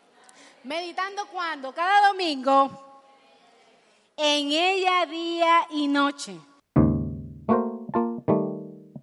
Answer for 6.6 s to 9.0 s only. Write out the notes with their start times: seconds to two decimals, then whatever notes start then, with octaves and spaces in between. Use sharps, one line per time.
6.76 D#2 G#2 C#3
7.49 A3 A#3 F#4 A#4 C5
7.94 A#3 F4 A5
8.28 D#3 G3 A3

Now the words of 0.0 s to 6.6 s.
Meditando cuando? Cada domingo. En ella día y noche.